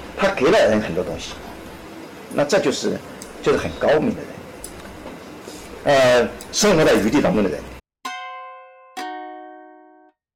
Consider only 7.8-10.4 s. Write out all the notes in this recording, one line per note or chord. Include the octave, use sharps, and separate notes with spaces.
C5 F#5 C6
D#4 E4 F#4